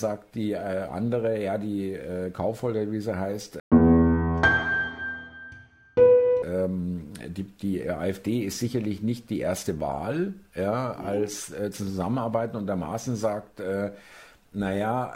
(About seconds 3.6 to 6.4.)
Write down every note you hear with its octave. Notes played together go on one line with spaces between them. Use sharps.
E2
G6
B4